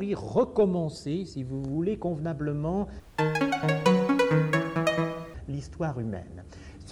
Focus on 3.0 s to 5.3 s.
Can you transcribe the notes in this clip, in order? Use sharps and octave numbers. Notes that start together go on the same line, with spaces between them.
D#3 A5
G#5
C#4
F#5
D#3
C#5
F#3 B4
C#4
B4
D#3
E3 C#5
E3
D#5
E3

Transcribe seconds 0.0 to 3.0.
y recommencer, si vous voulez, convenablement